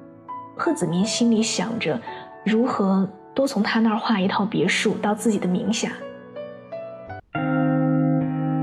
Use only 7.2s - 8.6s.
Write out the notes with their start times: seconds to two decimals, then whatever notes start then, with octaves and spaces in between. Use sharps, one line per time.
7.35 D#3 C4 F5
8.21 D#3 C4